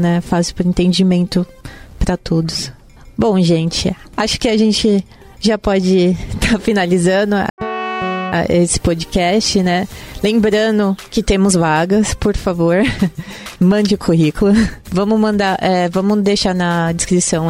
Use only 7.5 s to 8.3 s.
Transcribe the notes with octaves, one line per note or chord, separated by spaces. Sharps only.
A3 F#4
F#3